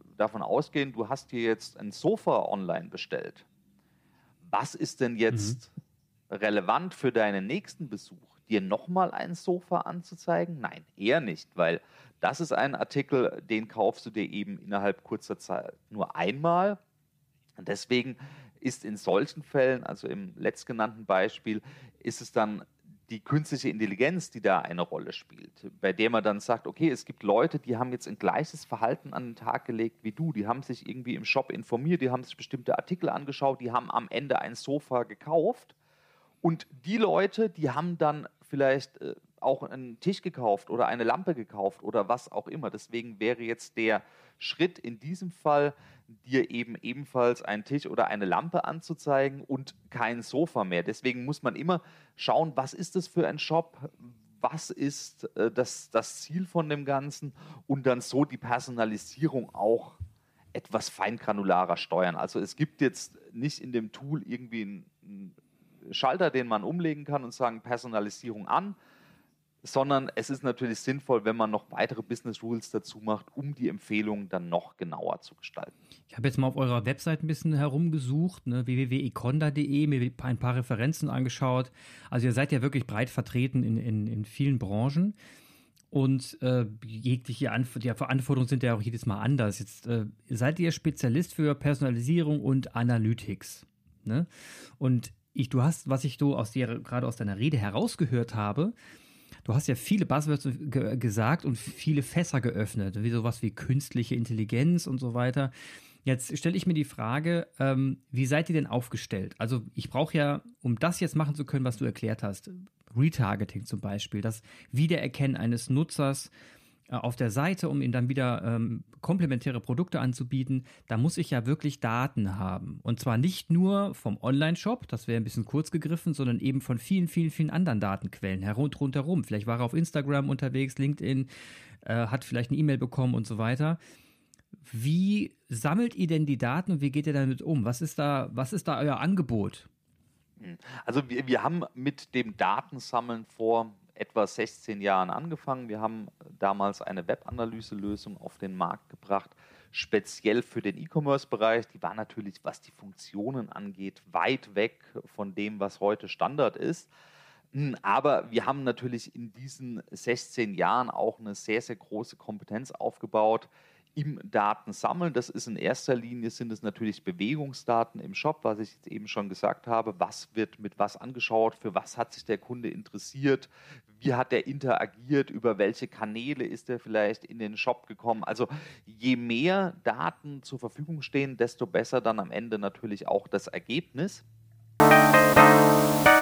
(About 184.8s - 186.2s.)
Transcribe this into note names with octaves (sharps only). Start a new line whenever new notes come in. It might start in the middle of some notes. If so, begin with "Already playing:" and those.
Already playing: D3 A3 D#4
D#5 G5
C5 D#5
D3 A3 D#4 C5 D#5
D#4 D5 F#5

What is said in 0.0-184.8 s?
davon ausgehen, du hast dir jetzt ein Sofa online bestellt. Was ist denn jetzt mhm. relevant für deinen nächsten Besuch? Dir nochmal ein Sofa anzuzeigen? Nein, eher nicht, weil das ist ein Artikel, den kaufst du dir eben innerhalb kurzer Zeit nur einmal. deswegen ist in solchen Fällen, also im letztgenannten Beispiel, ist es dann die künstliche Intelligenz, die da eine Rolle spielt, bei der man dann sagt, okay, es gibt Leute, die haben jetzt ein gleiches Verhalten an den Tag gelegt wie du, die haben sich irgendwie im Shop informiert, die haben sich bestimmte Artikel angeschaut, die haben am Ende ein Sofa gekauft. Und die Leute, die haben dann vielleicht äh, auch einen Tisch gekauft oder eine Lampe gekauft oder was auch immer. Deswegen wäre jetzt der Schritt in diesem Fall, dir eben ebenfalls einen Tisch oder eine Lampe anzuzeigen und kein Sofa mehr. Deswegen muss man immer schauen, was ist das für ein Shop, was ist äh, das, das Ziel von dem Ganzen und dann so die Personalisierung auch etwas feingranularer steuern. Also es gibt jetzt nicht in dem Tool irgendwie einen Schalter, den man umlegen kann und sagen Personalisierung an, sondern es ist natürlich sinnvoll, wenn man noch weitere Business Rules dazu macht, um die Empfehlungen dann noch genauer zu gestalten. Ich habe jetzt mal auf eurer Website ein bisschen herumgesucht, ne, www.econda.de, mir ein paar Referenzen angeschaut. Also ihr seid ja wirklich breit vertreten in, in, in vielen Branchen. Und äh, jegliche Anf die Verantwortungen sind ja auch jedes Mal anders. Jetzt äh, seid ihr Spezialist für Personalisierung und Analytics. Ne? Und ich, du hast, was ich du aus dir gerade aus deiner Rede herausgehört habe, du hast ja viele Buzzwords ge gesagt und viele Fässer geöffnet, wie sowas wie künstliche Intelligenz und so weiter. Jetzt stelle ich mir die Frage, ähm, wie seid ihr denn aufgestellt? Also ich brauche ja, um das jetzt machen zu können, was du erklärt hast, Retargeting zum Beispiel, das Wiedererkennen eines Nutzers, auf der Seite, um ihnen dann wieder ähm, komplementäre Produkte anzubieten, da muss ich ja wirklich Daten haben. Und zwar nicht nur vom Online-Shop, das wäre ein bisschen kurz gegriffen, sondern eben von vielen, vielen, vielen anderen Datenquellen herund rundherum. Vielleicht war er auf Instagram unterwegs, LinkedIn, äh, hat vielleicht eine E-Mail bekommen und so weiter. Wie sammelt ihr denn die Daten und wie geht ihr damit um? Was ist da, was ist da euer Angebot? Also wir, wir haben mit dem Datensammeln vor etwa 16 Jahren angefangen. Wir haben damals eine Webanalyse-Lösung auf den Markt gebracht, speziell für den E-Commerce-Bereich. Die war natürlich, was die Funktionen angeht, weit weg von dem, was heute Standard ist. Hm, aber wir haben natürlich in diesen 16 Jahren auch eine sehr, sehr große Kompetenz aufgebaut im Datensammeln. Das ist in erster Linie sind es natürlich Bewegungsdaten im Shop, was ich jetzt eben schon gesagt habe. Was wird mit was angeschaut? Für was hat sich der Kunde interessiert? Wie hat er interagiert? Über welche Kanäle ist er vielleicht in den Shop gekommen? Also je mehr Daten zur Verfügung stehen, desto besser dann am Ende natürlich auch das Ergebnis.